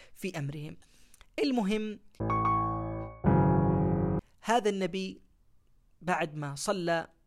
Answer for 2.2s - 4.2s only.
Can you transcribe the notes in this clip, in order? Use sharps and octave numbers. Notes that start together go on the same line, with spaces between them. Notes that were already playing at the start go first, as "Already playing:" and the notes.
Already playing: A1 A2 E3
C#6
C#6
G#1 F#2 C#3 E3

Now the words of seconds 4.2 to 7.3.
هذا النبي بعد ما صلى